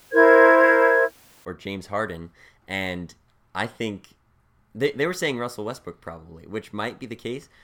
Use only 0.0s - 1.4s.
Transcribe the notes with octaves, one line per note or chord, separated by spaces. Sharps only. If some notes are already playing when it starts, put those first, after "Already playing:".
E4 A#4 C5 G#6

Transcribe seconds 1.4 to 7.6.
or James Harden, and I think they they were saying Russell Westbrook probably, which might be the case,